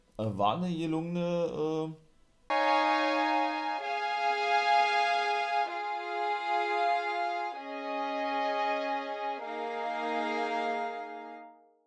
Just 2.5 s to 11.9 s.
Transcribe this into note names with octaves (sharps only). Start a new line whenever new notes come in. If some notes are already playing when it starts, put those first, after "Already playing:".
Already playing: D#4 C#5 F5 G#5
G#4 F5 G#5
F4 G#4 F5
C#4 G#4 D#5 G#5
A#3 D#4 G#4 F5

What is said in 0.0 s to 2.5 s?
Äh, war eine gelungene,